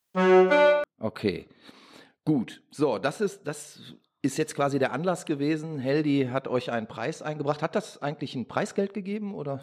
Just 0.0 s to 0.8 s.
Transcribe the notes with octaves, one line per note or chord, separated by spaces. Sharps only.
F#3
D4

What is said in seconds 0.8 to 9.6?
Okay. Gut. So, das ist das ist jetzt quasi der Anlass gewesen. Heldi hat euch einen Preis eingebracht. Hat das eigentlich ein Preisgeld gegeben oder?